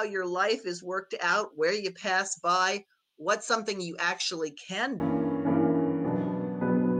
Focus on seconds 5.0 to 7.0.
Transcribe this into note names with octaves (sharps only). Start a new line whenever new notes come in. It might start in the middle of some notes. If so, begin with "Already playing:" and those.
Already playing: G2 E3 A#3 C#4
G2 E3 A#3 C#4
B2 F#3 B3 D4
B2 F#3 B3 D4 B4